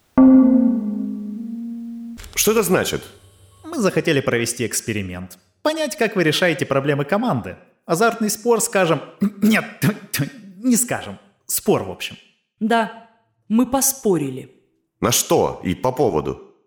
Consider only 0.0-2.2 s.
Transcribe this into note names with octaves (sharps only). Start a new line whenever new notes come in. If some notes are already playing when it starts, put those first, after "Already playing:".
C4
A#3
G#3
A#3